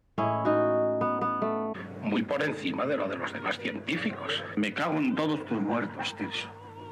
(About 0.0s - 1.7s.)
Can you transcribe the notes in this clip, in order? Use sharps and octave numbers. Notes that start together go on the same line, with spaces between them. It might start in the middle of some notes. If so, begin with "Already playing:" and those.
A2 E3 G#3 C#4 E4
D#4 F#4
B3
B3
A3